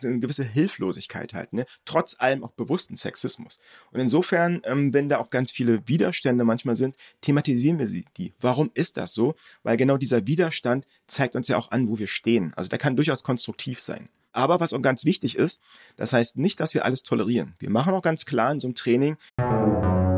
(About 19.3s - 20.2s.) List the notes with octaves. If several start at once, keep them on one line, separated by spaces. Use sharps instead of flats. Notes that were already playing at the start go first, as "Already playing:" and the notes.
B2
A2
G#2
F#2
F#2